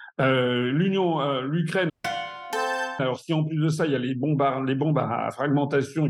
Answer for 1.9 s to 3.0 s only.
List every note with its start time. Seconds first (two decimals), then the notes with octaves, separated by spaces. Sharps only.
2.04 F4 F#5
2.53 C4 A4 A5 G6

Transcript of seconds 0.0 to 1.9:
Euh, L'Union, euh, l'Ukraine.